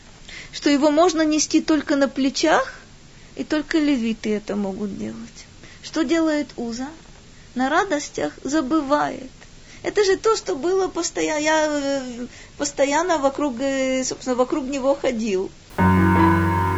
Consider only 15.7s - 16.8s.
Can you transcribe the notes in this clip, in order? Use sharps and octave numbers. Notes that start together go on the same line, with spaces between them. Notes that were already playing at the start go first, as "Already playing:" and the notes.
F#2
E3
E3 B5